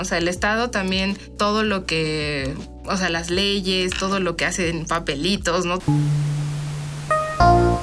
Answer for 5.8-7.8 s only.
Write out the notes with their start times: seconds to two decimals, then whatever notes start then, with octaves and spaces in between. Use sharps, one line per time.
5.88 D3
7.11 D#5
7.40 A#1 F4